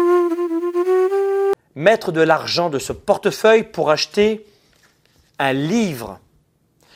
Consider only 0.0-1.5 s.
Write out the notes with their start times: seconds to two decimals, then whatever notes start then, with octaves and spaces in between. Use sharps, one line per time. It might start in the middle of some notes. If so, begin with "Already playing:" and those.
Already playing: F4
0.30 E4
0.36 F4
0.49 E4
0.61 F4
0.73 F4
0.85 F#4
1.10 G4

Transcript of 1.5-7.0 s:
mettre de l'argent de ce portefeuille pour acheter un livre